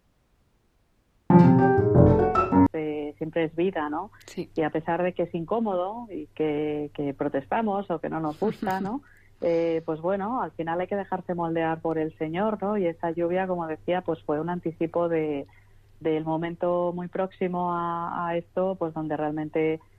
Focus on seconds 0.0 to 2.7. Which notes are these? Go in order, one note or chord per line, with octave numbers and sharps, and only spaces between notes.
F3
C3
G4
G#2
F1
A4
F#4
E6
F#2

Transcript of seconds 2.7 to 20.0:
eh, siempre es vida, ¿no? Sí. y a pesar de que es incómodo y que, que protestamos o que no nos gusta, ¿no? Eh, pues bueno, al final hay que dejarse moldear por el Señor, ¿no? Y esa lluvia, como decía, pues fue un anticipo de del momento muy próximo a, a esto, pues donde realmente